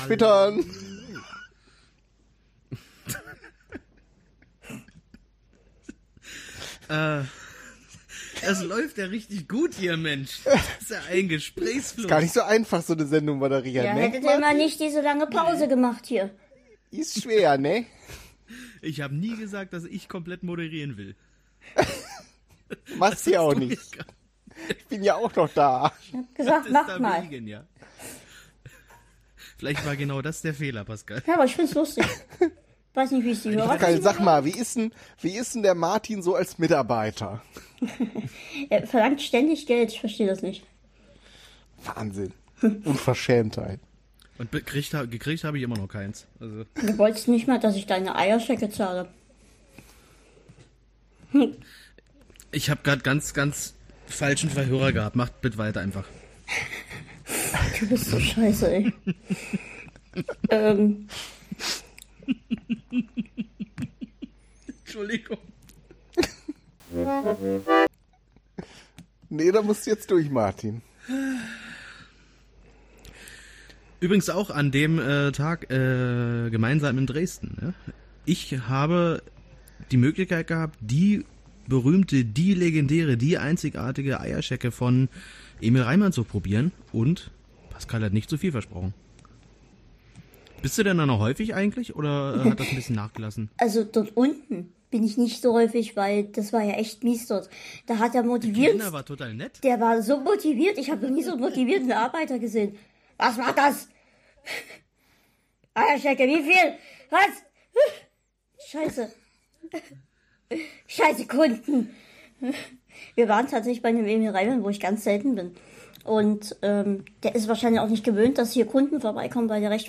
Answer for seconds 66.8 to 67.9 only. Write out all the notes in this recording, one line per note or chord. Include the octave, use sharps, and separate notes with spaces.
F2
C#4
G2 G#3 A3
G2
E4 G4 B4 D5